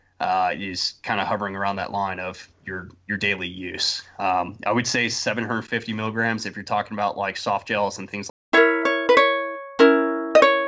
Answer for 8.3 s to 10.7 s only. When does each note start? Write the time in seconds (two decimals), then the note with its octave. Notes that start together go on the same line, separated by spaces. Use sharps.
8.53 E4 A#4 C#5 E5
8.85 C#5
9.09 B4
9.17 C#5
9.79 C#4 E4 A#4
10.35 D#5
10.42 C#5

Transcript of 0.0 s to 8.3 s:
uh, is kind of hovering around that line of your your daily use. Um, I would say 750 milligrams if you're talking about like soft gels and things